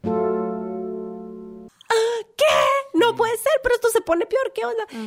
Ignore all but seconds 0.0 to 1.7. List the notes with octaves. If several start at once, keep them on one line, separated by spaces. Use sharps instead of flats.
F#3 A3 F4 A4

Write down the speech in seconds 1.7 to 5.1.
ah, ¿qué? No puede ser, pero esto se pone peor, ¿qué onda?